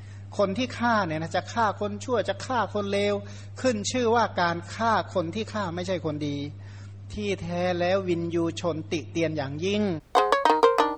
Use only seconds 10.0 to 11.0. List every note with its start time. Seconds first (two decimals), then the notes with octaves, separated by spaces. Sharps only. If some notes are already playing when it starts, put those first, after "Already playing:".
10.15 G#3 C5 F#5
10.32 C#5
10.45 D#3 D#4
10.63 A#4 C5
10.78 D#3 D4